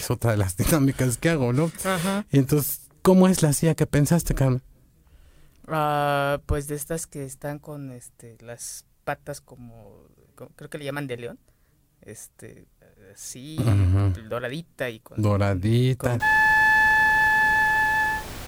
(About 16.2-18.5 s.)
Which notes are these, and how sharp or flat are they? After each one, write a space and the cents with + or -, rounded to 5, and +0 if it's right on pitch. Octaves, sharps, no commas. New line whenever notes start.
A5 -25